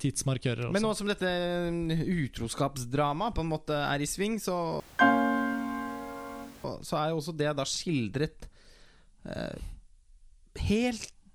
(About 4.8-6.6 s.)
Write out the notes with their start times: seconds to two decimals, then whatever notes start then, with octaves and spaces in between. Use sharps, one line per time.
4.99 A#3 C#4 F5 C6 G6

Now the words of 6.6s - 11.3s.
så er jo også det da skildret eh, helt